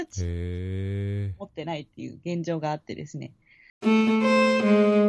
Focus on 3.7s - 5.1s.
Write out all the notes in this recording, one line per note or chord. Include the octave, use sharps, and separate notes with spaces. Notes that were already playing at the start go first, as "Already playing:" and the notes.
A3
C5
G#3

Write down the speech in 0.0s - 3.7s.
持ってないっていう現状があってですね。